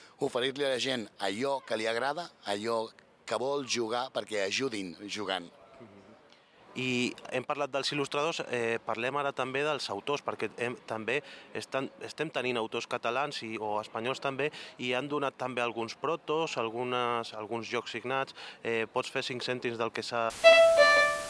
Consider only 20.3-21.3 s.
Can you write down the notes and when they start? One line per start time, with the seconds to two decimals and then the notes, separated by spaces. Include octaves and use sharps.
20.44 E5
20.78 D5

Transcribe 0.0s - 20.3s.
oferir-li a la gent allò que li agrada, allò que vol jugar perquè ajudin jugant. I hem parlat dels il·lustradors, eh, parlem ara també dels autors, perquè hem, també estan, estem tenint autors catalans i, o espanyols també, i han donat també alguns protos, algunes, alguns jocs signats. Eh, pots fer cinc cèntims del que,